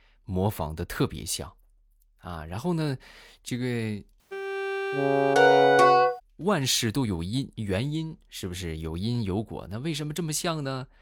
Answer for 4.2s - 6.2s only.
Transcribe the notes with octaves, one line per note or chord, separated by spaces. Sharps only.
G4
C#3
A#4 B4 F#5
F#4